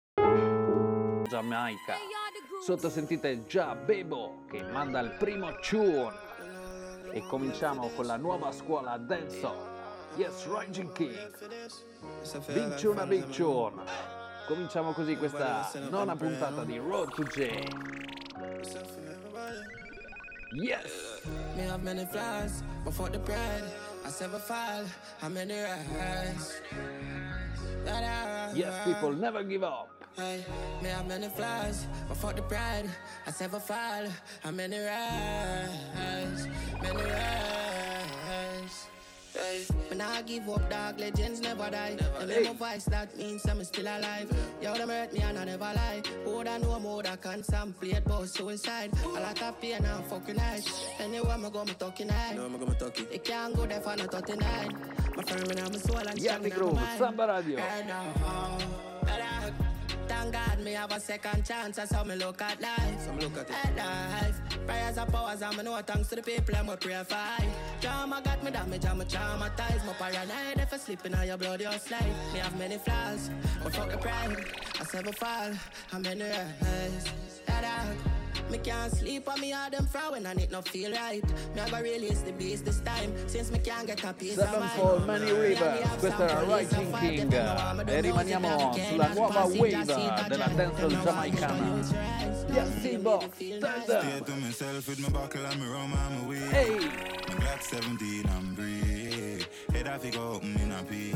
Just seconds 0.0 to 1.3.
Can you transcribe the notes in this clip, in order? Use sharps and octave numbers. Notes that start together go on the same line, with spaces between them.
G#4
A2 G#3 A4
A2 G#3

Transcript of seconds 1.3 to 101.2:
Giamaica. Sotto sentite già Bebo che manda il primo tune e cominciamo con la nuova scuola dancehall. Yes, Raging King. Big tune a big tune. Cominciamo così questa nona puntata di Road to J. Yes! Me have many flaws, but for the bread, I never fall. How many rise? Yes, people, never give up. Hey, me have many flaws, but for the bread, I never fall. How many rise? Many rise. Hey, me And I give up, dog. Legends never die. Them Hey. hey. voice that means I'm still alive. Yo, them hurt me and I never lie. Who da know more that can't sample about suicide? A lot of pain and fucking eyes. Anywhere gonna talk talking high. No, I'm gonna talk it. They can't go there for no 39. My firm in my soul and Yardi strong in my Groove, mind. Samba Radio. Right now, uh, Thank God me have a second chance. That's how me look at life. So me look at it. At life. Prayers and powers me know thanks to the people I'm a pray for. Drama got me damage and me traumatized. My paranoid if I slip in your blood, your slide. Me have many flaws, but fuck the pride. I never fall, I'm in the rise. Me can't sleep on me all them frown when I need no feel right. Me I go release the beast this time since me can't get a piece of. Many Me Rivers, me have questo era Rising King I'm a e rimaniamo nose, if I sulla nuova wave just see that della dancehall I'm giamaicana. Showing rise. Yes, Simbo, Feel stand nice. Stay to myself with my buckle and my rum and my weed. Hey, My Glock 17 and breathe. Head off, it go open in a piece.